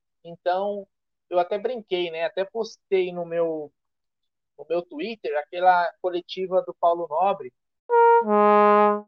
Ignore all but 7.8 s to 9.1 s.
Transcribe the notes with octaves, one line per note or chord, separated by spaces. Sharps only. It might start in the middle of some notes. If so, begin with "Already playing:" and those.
A#4
G#3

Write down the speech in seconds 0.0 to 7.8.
Então, eu até brinquei, né? Até postei no meu no meu Twitter aquela coletiva do Paulo Nobre